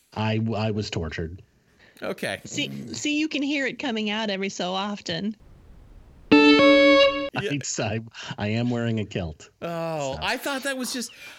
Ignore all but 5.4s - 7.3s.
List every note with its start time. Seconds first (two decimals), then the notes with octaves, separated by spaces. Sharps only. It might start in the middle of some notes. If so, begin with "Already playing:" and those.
6.32 D4 A4
6.59 C#5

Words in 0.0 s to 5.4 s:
I, I was tortured. Okay. See, see, you can hear it coming out every so often.